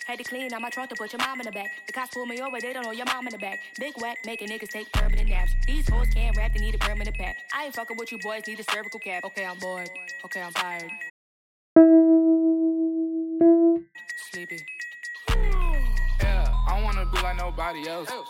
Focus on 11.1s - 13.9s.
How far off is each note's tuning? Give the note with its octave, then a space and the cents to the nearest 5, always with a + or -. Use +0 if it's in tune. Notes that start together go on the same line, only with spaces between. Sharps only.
E4 -25
E4 +25